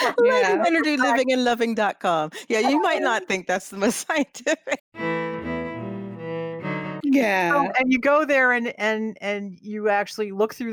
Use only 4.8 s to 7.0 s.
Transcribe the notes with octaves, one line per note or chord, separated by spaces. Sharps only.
E3 A3 E4
E2 E4
A#2 G3
E3
D3 F#3 D#4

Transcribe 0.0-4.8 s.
that Yeah. Energy living and loving dot com Yeah, you might not think that's the most scientific.